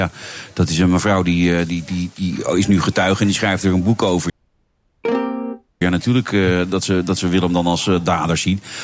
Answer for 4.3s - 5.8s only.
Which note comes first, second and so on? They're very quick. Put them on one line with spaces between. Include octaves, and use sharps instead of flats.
A#4 A#3 C4 G4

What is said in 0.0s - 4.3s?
ja, dat is een mevrouw die, eh, die, die, die is nu getuige en die schrijft er een boek over.